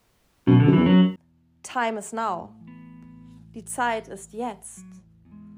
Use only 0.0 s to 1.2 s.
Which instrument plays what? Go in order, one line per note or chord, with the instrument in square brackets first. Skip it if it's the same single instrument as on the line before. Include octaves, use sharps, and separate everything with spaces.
[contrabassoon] F#2 [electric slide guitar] B2
[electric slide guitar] D3
[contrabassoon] F#2
[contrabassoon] E2 [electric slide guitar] E3
[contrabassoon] F#2 [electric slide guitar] F#3